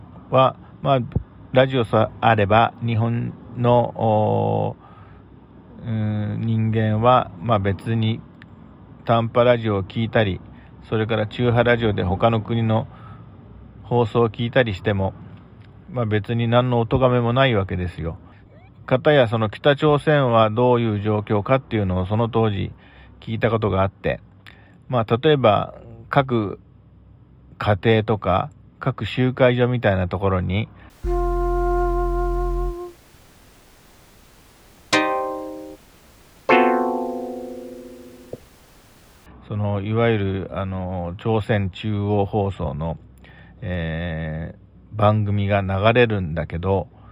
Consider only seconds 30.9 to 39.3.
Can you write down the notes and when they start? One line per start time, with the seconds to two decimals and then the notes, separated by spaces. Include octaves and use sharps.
31.04 F1 F4
34.93 D#4 G4 C5 D5 D#5
36.49 B3 C4 F4 F#4 A4 C5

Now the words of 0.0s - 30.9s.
は、まあ、ラジオさあれば、日本の、うん人間は、まあ別に短波ラジオを聞いたりそれから中波ラジオで他の国の放送を聞いたりしても、まあ別に何のお咎めもないわけですよ。かたやその北朝鮮はどういう状況かっていうのをその当時聞いたことがあって、まあ例えば各家庭とか各集会所みたいなところに、